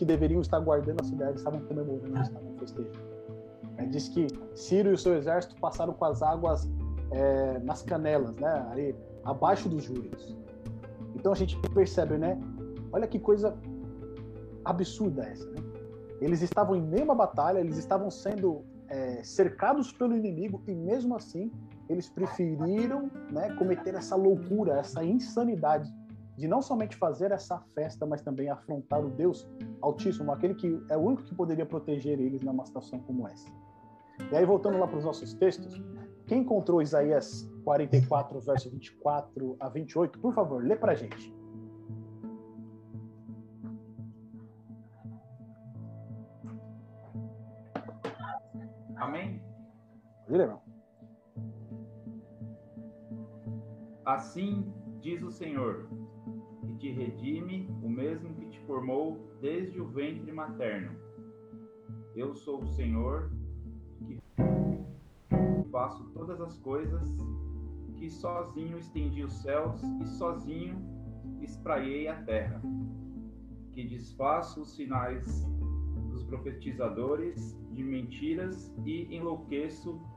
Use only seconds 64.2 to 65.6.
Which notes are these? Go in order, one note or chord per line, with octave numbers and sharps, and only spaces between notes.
C2 C3 D#3 F#3
C2 C3 D#3 F#3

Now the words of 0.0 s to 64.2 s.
deveriam estar guardando a cidade estavam comemorando, estavam festejando. Diz que Ciro e o seu exército passaram com as águas é, nas canelas, né, ali abaixo dos júris. Então a gente percebe, né? Olha que coisa absurda essa, né? Eles estavam em meio a batalha, eles estavam sendo é, cercados pelo inimigo e mesmo assim eles preferiram né, cometer essa loucura, essa insanidade de não somente fazer essa festa, mas também afrontar o Deus Altíssimo, aquele que é o único que poderia proteger eles numa situação como essa. E aí, voltando lá para os nossos textos, quem encontrou Isaías 44, verso 24 a 28, por favor, lê para a gente. Amém? Pode ler, irmão. Assim diz o Senhor, te redime, o mesmo que te formou desde o ventre materno. Eu sou o Senhor, que